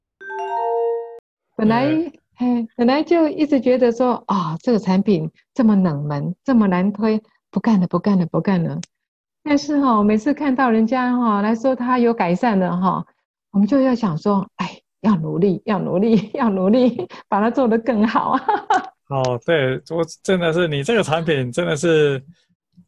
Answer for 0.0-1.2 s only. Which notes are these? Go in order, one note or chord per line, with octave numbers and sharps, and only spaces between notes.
G4
A5
F5
A#5
A#4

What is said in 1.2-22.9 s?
本来嘿，本来就一直觉得说啊、哦，这个产品这么冷门，这么难推，不干了，不干了，不干了。但是哈、哦，每次看到人家哈、哦、来说他有改善了哈、哦，我们就要想说，哎，要努力，要努力，要努力，把它做得更好。哦，对，我真的是你这个产品真的是